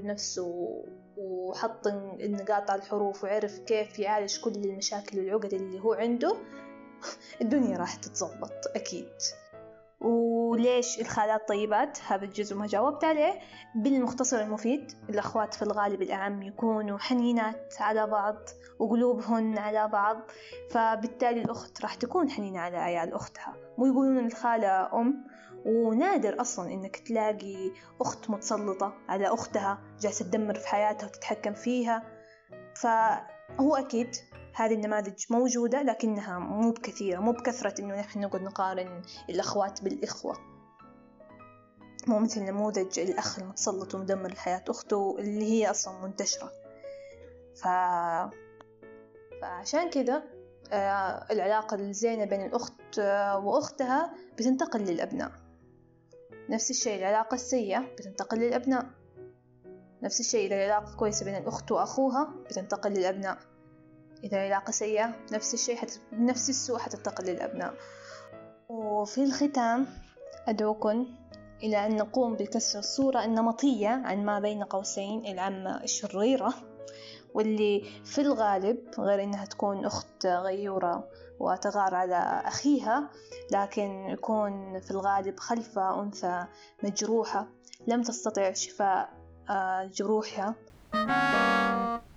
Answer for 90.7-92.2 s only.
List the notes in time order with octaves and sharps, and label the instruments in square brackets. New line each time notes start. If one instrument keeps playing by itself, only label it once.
[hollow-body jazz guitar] A3 [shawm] D#5
[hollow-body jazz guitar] D#2 C4 F#5 [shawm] C#4
[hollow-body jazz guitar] G3 B3 D#5 [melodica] A#3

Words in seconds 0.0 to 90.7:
بنفسه وحط النقاط على الحروف وعرف كيف يعالج كل المشاكل والعقد اللي هو عنده الدنيا راح تتظبط أكيد. وليش الخالات طيبات؟ هذا الجزء ما جاوبت عليه. بالمختصر المفيد الأخوات في الغالب الأعم يكونوا حنينات على بعض وقلوبهن على بعض فبالتالي الأخت راح تكون حنينة على عيال أختها. مو يقولون الخالة أم ونادر أصلا إنك تلاقي أخت متسلطة على أختها جالسة تدمر في حياتها وتتحكم فيها. فهو أكيد هذه النماذج موجودة لكنها مو بكثيرة مو بكثرة إنه نحن نقعد نقارن الأخوات بالإخوة. مو مثل نموذج الأخ المتسلط ومدمر لحياة أخته اللي هي أصلا منتشرة. ف... فعشان كذا آه العلاقة الزينة بين الأخت آه وأختها بتنتقل للأبناء. نفس الشيء العلاقة السيئة بتنتقل للأبناء. نفس الشيء إذا العلاقة كويسة بين الأخت وأخوها بتنتقل للأبناء. إذا العلاقة سيئة نفس الشيء حت... نفس السوء حتنتقل للأبناء. وفي الختام أدعوكم إلى أن نقوم بكسر الصورة النمطية عن ما بين قوسين العمة الشريرة واللي في الغالب غير إنها تكون أخت غيورة وتغار على أخيها لكن يكون في الغالب خلفها أنثى مجروحة لم تستطع شفاء آه، جروحها